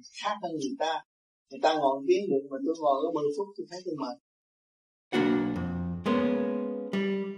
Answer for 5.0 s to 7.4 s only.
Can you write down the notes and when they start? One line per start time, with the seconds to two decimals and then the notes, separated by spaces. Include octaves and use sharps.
5.13 B1 A#3 D4 F#4 F#5
5.56 F2
6.06 G#3 A#3 B3 C#4
6.93 G3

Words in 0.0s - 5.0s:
khác hơn người ta. Người ta ngồi tiếng được mà tôi ngồi có 10 phút tôi thấy tôi mệt